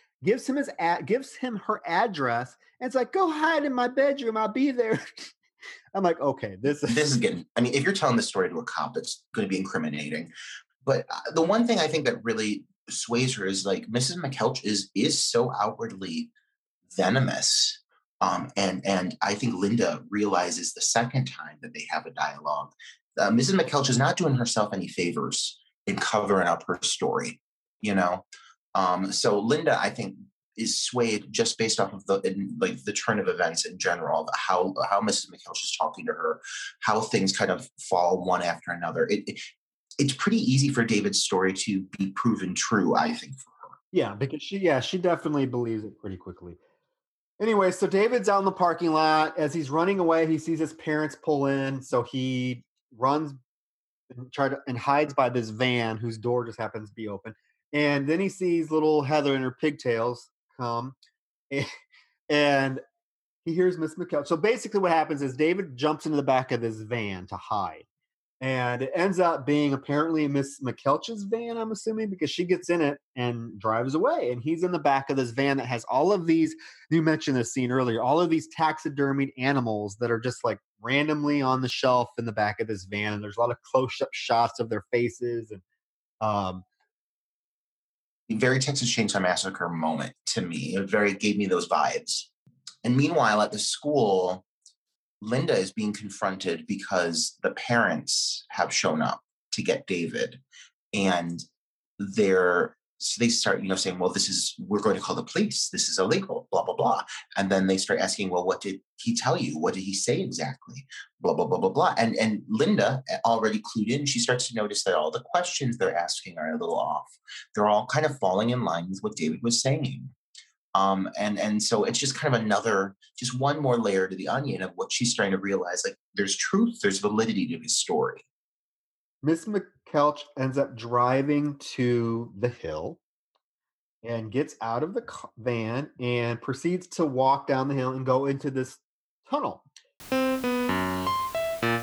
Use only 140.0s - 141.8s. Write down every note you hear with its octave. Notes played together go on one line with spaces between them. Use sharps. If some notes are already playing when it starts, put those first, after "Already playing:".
C4
B3
F#2
C6
E5
A#2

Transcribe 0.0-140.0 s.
gives him his ad, gives him her address, and it's like, go hide in my bedroom. I'll be there. I'm like, okay, this is this is getting. I mean, if you're telling the story to a cop, it's going to be incriminating. But uh, the one thing I think that really sways her is like Mrs. McKeltch is is so outwardly venomous. Um, and and I think Linda realizes the second time that they have a dialogue, uh, Mrs. McKeltch is not doing herself any favors in covering up her story. You know, um, so Linda, I think, is swayed just based off of the in, like the turn of events in general, how how Mrs. McKeltch is talking to her, how things kind of fall one after another. It, it's pretty easy for David's story to be proven true, I think, for her. Yeah, because she yeah, she definitely believes it pretty quickly. Anyway, so David's out in the parking lot. As he's running away, he sees his parents pull in. So he runs and to and hides by this van whose door just happens to be open. And then he sees little Heather and her pigtails come, and, and he hears Miss McKeltch. So basically, what happens is David jumps into the back of this van to hide and it ends up being apparently Miss McKeltch's van, I'm assuming, because she gets in it and drives away. And he's in the back of this van that has all of these, you mentioned this scene earlier, all of these taxidermied animals that are just like randomly on the shelf in the back of this van. And there's a lot of close up shots of their faces. And um, very Texas Chainsaw Massacre moment to me. It very gave me those vibes. And meanwhile, at the school, Linda is being confronted because the parents have shown up to get David and they're so they start you know saying well this is we're going to call the police. This is illegal blah blah blah. And then they start asking well what did he tell you? What did he say exactly? blah blah blah blah blah. And and linda eh, already clued in she starts to notice that all the questions they're asking are a little off. They're all kind of falling in line with what david was saying um, and and so it's just kind of another, just one more layer to the onion of what she's trying to realize. Like there's truth, there's validity to his story. Miss McKeltch ends up driving to the hill and gets out of the van and proceeds to walk down the hill and go into this tunnel.